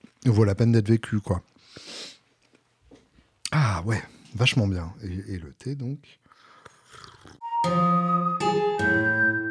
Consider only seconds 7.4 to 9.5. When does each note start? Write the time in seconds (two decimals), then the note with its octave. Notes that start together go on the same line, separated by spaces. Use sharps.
7.42 A#5
7.64 F3 D#6
8.40 G#4 A5
8.79 A2 G6